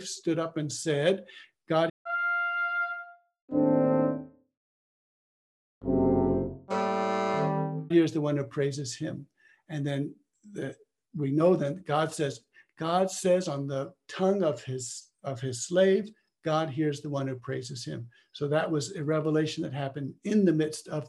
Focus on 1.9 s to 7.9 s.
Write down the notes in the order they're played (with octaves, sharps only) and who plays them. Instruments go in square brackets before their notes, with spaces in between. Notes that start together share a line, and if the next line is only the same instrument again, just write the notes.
[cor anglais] F5
[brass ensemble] D#2 A2 C4 D4
[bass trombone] F#1 [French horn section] F2 C3
[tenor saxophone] A2 [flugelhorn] G3 [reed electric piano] A#3 E4 C#5
[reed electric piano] D#3 C4 A4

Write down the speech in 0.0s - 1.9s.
stood up and said, God